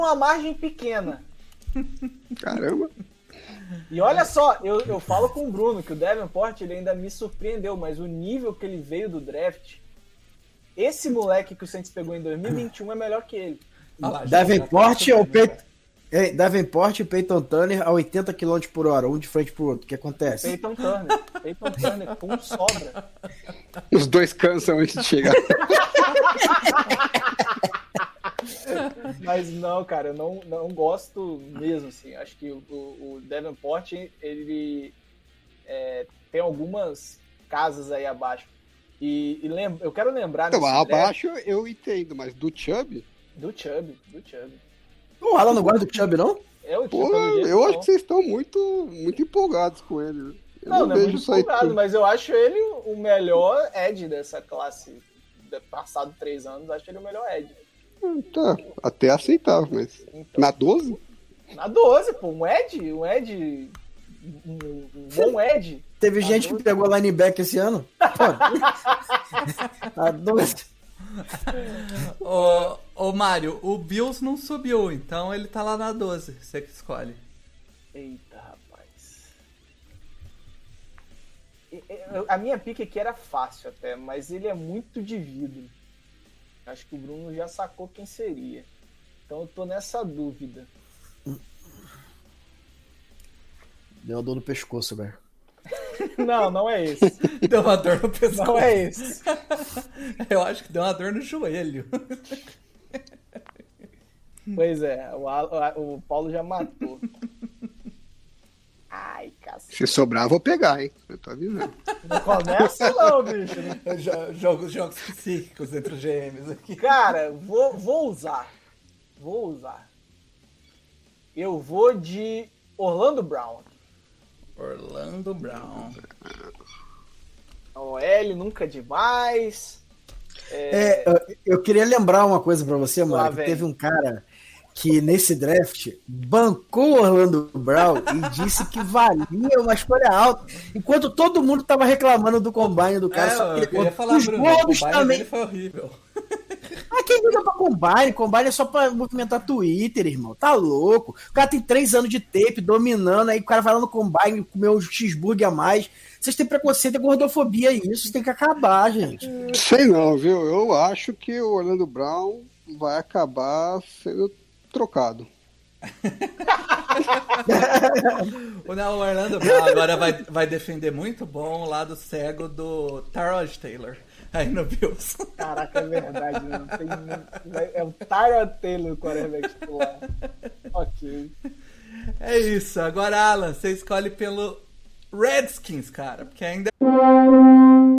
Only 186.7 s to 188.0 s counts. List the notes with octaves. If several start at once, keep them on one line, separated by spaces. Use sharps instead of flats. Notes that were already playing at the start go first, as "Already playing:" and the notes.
C4
C4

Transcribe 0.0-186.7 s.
uma margem pequena. Caramba! E olha só, eu, eu falo com o Bruno que o Davenport ele ainda me surpreendeu, mas o nível que ele veio do draft, esse moleque que o Saints pegou em 2021 é melhor que ele. Já- Davenport ou subindo, Peyton... É, Davenport e Peyton Turner a 80 km por hora, um de frente pro outro. O que acontece? Peyton Turner. Peyton Turner com sobra. Os dois cansam antes de chegar. Mas não, cara, eu não, não gosto mesmo, assim. Acho que o, o Davenport, ele é, tem algumas casas aí abaixo. E, e lem- eu quero lembrar Então, abaixo eu entendo, mas do Chubb? do Chubb, do Chubb. O Alan não gosta do Chubb, não? Eu, Pô, pelo jeito, eu não. acho que vocês estão muito, muito empolgados com ele. Eu Não, não é vejo muito isso aí empolgado, tudo. mas eu acho ele o melhor Ed dessa classe. De passado três anos, acho ele o melhor Ed. Tá, até aceitável, mas. Então, Na 12? na 12, pô, um Ed, um Ed. Um, um bom Ed. Teve Na gente que 12. pegou linebacker esse ano. Pô. A 12. Ô, ô Mário, o Bills não subiu, então ele tá lá na 12. Você que escolhe. Eita, rapaz. A minha pique aqui era fácil até, mas ele é muito de vidro. Acho que o Bruno já sacou quem seria. Então eu tô nessa dúvida. Deu uma dor no pescoço, velho. Não, não é esse. Deu uma dor no pescoço. Não é esse. Eu acho que deu uma dor no joelho. Pois é, o, Al- o Paulo já matou. Ai, cacete. Se sobrar, eu vou pegar, hein? Eu tô avisando. Não começa não, bicho. Jo- Jogos, jogos psíquicos entre os GMs aqui. Cara, vou, vou usar. Vou usar. Eu vou de Orlando Brown. Orlando Brown. OL nunca demais. É, eu- eu queria lembrar uma coisa pra você, Lá mano. que vem. Teve um cara que nesse draft bancou o Orlando Brown e disse que valia uma escolha alta, enquanto todo mundo tava reclamando do combine do cara. É, só que eu queria falar, os Bruno, o gordos combine também. dele foi horrível. Ah, quem liga pra Combine? Combine é só pra movimentar Twitter, irmão. Tá louco. O cara tem três anos de tape dominando, aí o cara vai lá no Combine comer um cheeseburger a mais. Vocês têm preconceito, é gordofobia isso. Tem que acabar, gente. Sei não, viu? Eu acho que o Orlando Brown vai acabar sendo trocado. O não, o Orlando Brown agora vai, vai defender muito bom o lado cego do Tarot Taylor aí no Bills. Caraca, é verdade. Não tem, nem- é o Tyra Taylor, quarterback titular. Ok. É isso. Agora, Alan, você escolhe pelo Redskins, cara, porque ainda